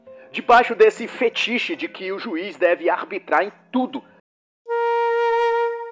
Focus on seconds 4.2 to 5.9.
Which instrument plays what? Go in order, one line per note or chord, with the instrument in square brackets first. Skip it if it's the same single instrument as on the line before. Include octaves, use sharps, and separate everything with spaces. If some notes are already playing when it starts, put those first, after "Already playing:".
[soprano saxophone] A#4